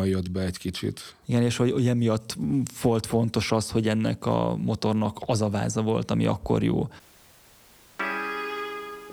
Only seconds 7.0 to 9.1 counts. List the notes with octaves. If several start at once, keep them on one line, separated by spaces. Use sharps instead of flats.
G3 C#4 E4 G#4